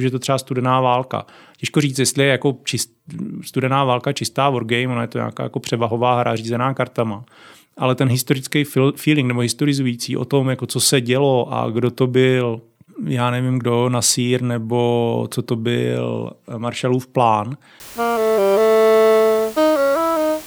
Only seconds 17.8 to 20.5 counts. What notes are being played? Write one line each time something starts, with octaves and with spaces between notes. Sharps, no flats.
A#3
A3
G3
A3
D#4
C#4
E4
D#4